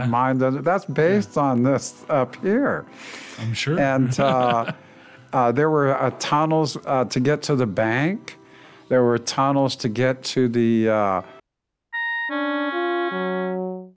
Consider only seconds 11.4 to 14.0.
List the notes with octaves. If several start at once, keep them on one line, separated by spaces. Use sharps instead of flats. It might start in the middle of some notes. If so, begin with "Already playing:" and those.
A#5
C#4 D4
F4
F#3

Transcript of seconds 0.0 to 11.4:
they mined under. That's based on this up here, I'm sure. and uh, uh, there were uh, tunnels uh, to get to the bank. There were tunnels to get to the.